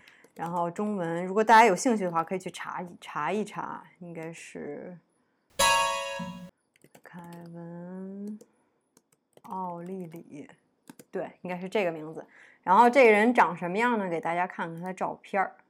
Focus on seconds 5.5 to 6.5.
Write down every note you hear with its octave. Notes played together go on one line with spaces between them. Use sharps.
C#5 E5 G#5 A#5 B5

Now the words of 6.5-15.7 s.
凯文·奥利里，对，应该是这个名字。然后这个人长什么样呢？给大家看看他的照片儿，